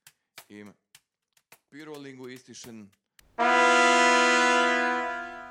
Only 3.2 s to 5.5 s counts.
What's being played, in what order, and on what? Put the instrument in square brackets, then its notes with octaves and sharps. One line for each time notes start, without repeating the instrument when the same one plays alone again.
[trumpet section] B3 E4 F4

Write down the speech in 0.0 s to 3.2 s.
im pyrolinguistischen